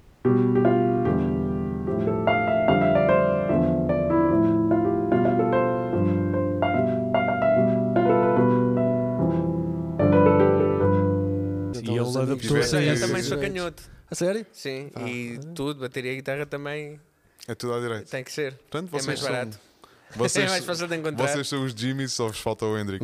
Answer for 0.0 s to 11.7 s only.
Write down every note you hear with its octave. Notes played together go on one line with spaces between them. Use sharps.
B2 G3 G4
G4
F4
E2 D3 G3 G4
A2 F3 G4
A4
F5
E5
F2 D3 G3 F5
E5
D5
C5
E2 D3 F3 E5
D5
E4
A2 F3 E4
F4
G4
B2 G3 F4
F4
A4
C5
G2 F3
C5
F5
B2 G3 E5
F5
F5
E5
B2 G3
F4
B4
A4
B4
B2 G3 B4
E5
F2 E3 G3
G2 D3 F3 D5
B4
A4
G4
A4
G2 F3 B4